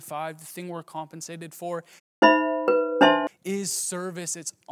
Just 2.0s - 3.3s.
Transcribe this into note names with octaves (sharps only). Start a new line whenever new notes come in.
D#4 C5 E5 B5
B4
D4 C5 E5 A5 C6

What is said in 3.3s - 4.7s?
is service. It's,